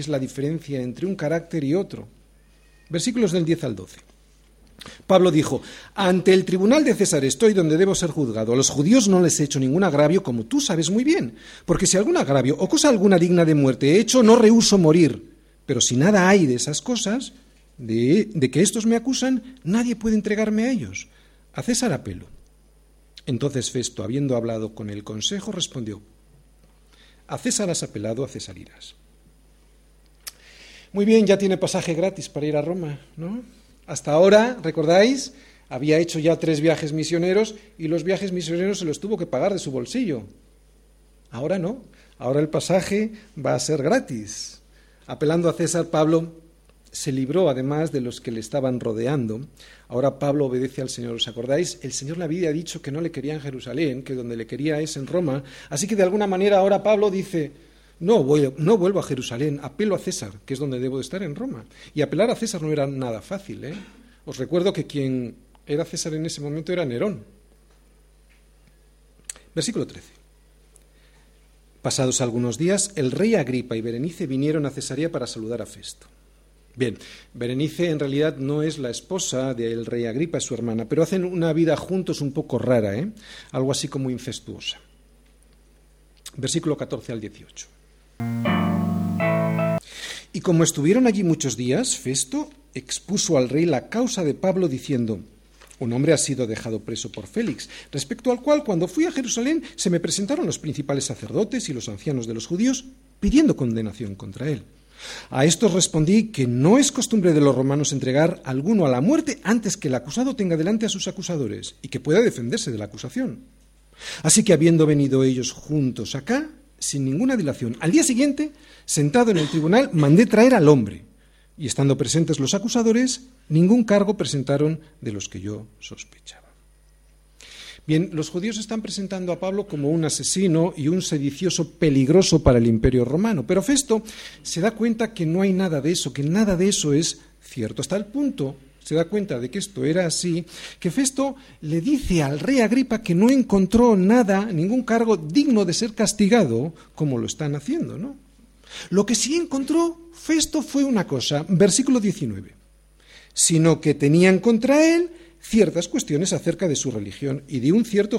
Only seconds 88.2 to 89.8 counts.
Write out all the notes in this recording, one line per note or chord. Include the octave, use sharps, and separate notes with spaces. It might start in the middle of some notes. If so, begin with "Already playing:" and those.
Already playing: A#2 A#3
G2 F3 A3 D5
A2 E3 A3 E5
E5